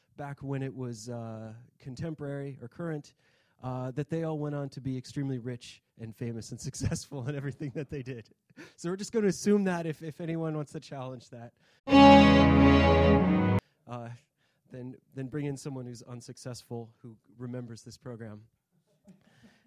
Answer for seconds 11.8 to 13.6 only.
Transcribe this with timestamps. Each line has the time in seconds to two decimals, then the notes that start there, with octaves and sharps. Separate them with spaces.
11.90 E2 C#3 G#3 C#4
12.58 C#4
13.24 G#2 D#3 F#3 B3